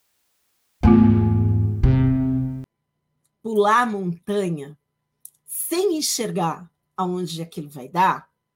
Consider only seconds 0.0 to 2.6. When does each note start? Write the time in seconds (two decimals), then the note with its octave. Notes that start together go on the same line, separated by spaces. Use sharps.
0.83 E2 G#2 A3 B3 F4
1.83 C3